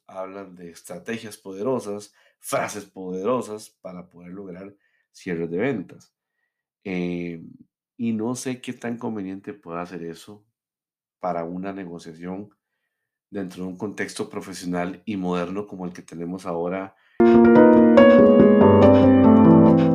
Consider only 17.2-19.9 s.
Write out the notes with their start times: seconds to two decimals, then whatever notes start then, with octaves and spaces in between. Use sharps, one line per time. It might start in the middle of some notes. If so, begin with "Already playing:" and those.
Already playing: A#3 F4
17.34 A#3
17.45 A#4
17.55 D#4 B4
17.76 A#3
17.97 B3 C#5
18.18 G#3
18.40 G#3
18.61 G2
18.81 C4 D5
19.03 C4
19.24 A3
19.44 E3
19.66 C4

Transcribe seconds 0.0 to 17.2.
hablan de estrategias poderosas, frases poderosas para poder lograr cierres de ventas. Eh, y no sé qué tan conveniente puede hacer eso para una negociación dentro de un contexto profesional y moderno como el que tenemos ahora